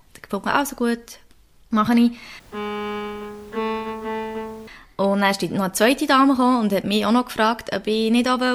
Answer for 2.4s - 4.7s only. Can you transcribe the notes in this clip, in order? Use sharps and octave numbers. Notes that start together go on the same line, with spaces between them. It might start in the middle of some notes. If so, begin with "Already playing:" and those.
G#3
A3
A3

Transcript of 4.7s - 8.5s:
Und dann ist noch eine zweite Dame gekommen und hat mich auch noch gefragt, ob ich nicht und so.